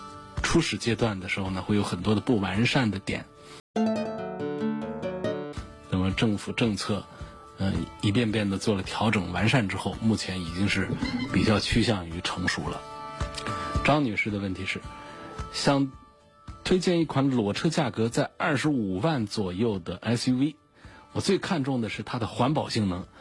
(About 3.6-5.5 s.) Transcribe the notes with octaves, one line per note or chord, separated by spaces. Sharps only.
A3 F5
E5
D#2 D#5
E5
F#3
D3
A3
D#2
F#3 D5
D3 D#5